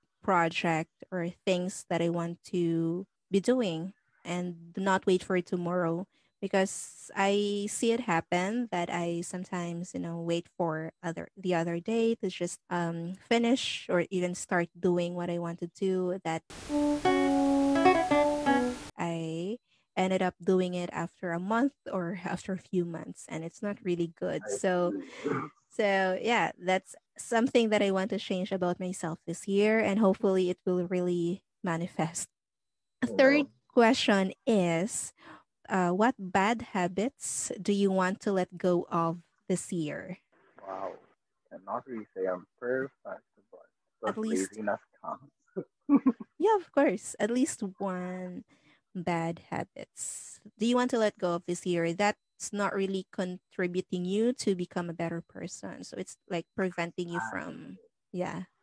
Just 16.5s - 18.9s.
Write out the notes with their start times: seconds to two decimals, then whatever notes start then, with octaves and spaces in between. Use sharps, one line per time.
16.70 D4
17.05 C#4 F#4
17.75 E4
17.85 F#4
17.95 E4
18.11 D4
18.45 B3 C#4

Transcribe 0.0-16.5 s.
project or things that I want to be doing and not wait for tomorrow because I see it happen that I sometimes, you know, wait for other the other day to just um finish or even start doing what I want to do that